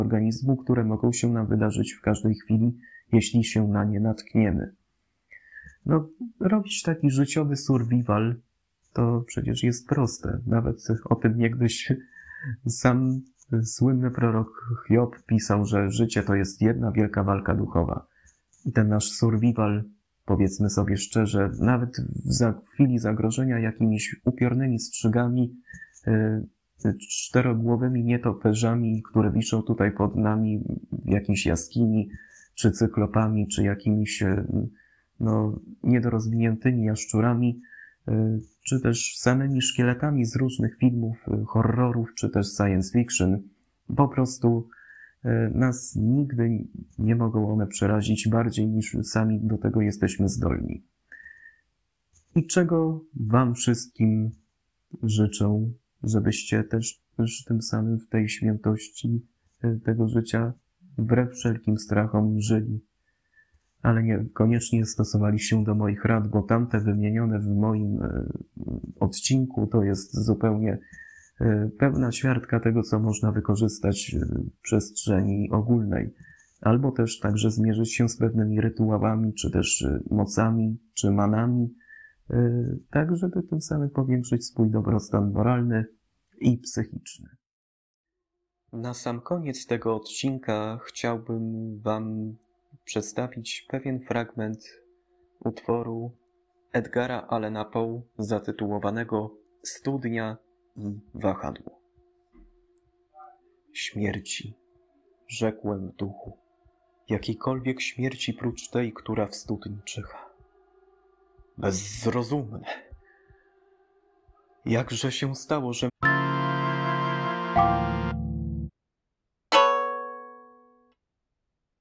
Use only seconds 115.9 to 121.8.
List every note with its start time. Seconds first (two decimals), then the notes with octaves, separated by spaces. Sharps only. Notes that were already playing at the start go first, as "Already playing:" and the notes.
116.03 C#3 F3 A#3 E4 C6 E6 G6 A6
117.56 D2 A2 E3 F5 G5 D6
119.52 B3 A4 B4 C#5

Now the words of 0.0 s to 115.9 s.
organizmu, które mogą się nam wydarzyć w każdej chwili, jeśli się na nie natkniemy. No, robić taki życiowy survival to przecież jest proste. Nawet o tym niegdyś sam słynny prorok Hiob pisał, że życie to jest jedna wielka walka duchowa. I ten nasz survival powiedzmy sobie szczerze, nawet w chwili zagrożenia jakimiś upiornymi strzygami, e, czterogłowymi nietoperzami, które wiszą tutaj pod nami w jakiejś jaskini, czy cyklopami, czy jakimiś e, no, niedorozwiniętymi jaszczurami, czy też samymi szkieletami z różnych filmów, horrorów, czy też science fiction. Po prostu E, nas nigdy nie mogą one przerazić bardziej niż sami do tego jesteśmy zdolni. I czego Wam wszystkim życzę, żebyście też, też tym samym w tej świętości e, tego życia wbrew wszelkim strachom żyli. Ale nie koniecznie stosowali się do moich rad, bo tamte wymienione w moim e, odcinku to jest zupełnie E, pewna ćwiartka tego, co można wykorzystać w przestrzeni ogólnej, albo też także zmierzyć się z pewnymi rytuałami, czy też e, mocami, czy manami, tak żeby tym samym powiększyć swój dobrostan moralny i psychiczny. Na sam koniec tego odcinka chciałbym Wam przedstawić pewien fragment utworu Edgara Allena Poe zatytułowanego Studnia i wahadło. Śmierci, rzekłem w duchu, jakiejkolwiek śmierci prócz tej, która w studni czyha. Bezzrozumne. Jakże się stało, że